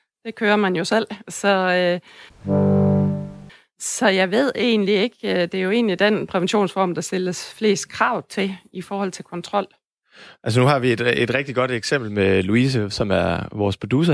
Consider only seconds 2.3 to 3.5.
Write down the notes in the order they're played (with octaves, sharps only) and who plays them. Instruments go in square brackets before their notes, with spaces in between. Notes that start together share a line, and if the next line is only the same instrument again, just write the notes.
[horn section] G2 D3 G3